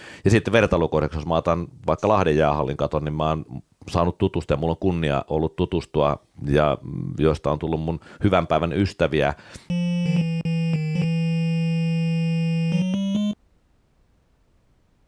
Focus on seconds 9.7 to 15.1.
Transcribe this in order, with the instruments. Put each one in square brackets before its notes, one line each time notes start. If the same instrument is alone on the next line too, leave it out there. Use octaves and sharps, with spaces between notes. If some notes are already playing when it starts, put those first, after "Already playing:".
Already playing: [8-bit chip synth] F3
D#3
E3
E3
D#3
F3
E3
F#3
G3
G#3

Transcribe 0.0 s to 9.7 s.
Ja sitten vertailukohdaksi, jos mä otan vaikka Lahden jäähallin katon, niin mä oon saanut tutustua mulla on kunnia ollut tutustua ja joista on tullut mun hyvän päivän ystäviä